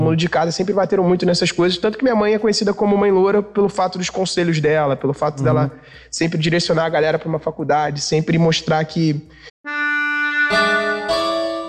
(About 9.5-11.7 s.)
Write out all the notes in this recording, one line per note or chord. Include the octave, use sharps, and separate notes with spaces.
D4
G#3 E5 D6
E4 C#5 D5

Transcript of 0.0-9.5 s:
mundo de casa, sempre bateram muito nessas coisas. Tanto que minha mãe é conhecida como mãe loura pelo fato dos conselhos dela, pelo fato dela sempre direcionar a galera para uma faculdade, sempre mostrar que